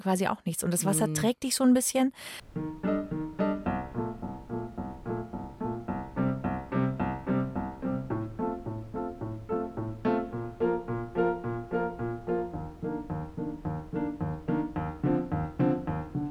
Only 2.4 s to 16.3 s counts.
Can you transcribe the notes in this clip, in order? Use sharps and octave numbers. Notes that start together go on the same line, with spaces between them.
D#3
G3 D4 A4 D#5
D#3
G3 D4 A4 D#5
C2
A#2 A3
C2
A#2 A3
C2
A#2 A3
C2
A#2 A3
C2
C3 G3 C4
C2
C3 G3 C4
C2
C3 G3 C4
C2
C3 G3 C4
A2
A3 C4 F4 A4
A2
A3 C4 F4 A4
A2
A3 C4 F4 A4
A2
A3 C4 F4 A4
A#2
F3 A#3 F4 A#4
A#2
F3 A#3 F4 A#4
A#2
F3 A#3 F4 A#4
A#2
F3 A#3 F4 A#4
D#2
D#3 A#3 D4
D#2
D#3 A#3 D4
D#2
D#3 A#3 D4
D#2
D#3 A#3 D4
D#2
D3 F3 C4
D#2
D3 F3 C4
D#2
D3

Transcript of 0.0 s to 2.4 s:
quasi auch nichts. Und das Wasser trägt dich so ein bisschen.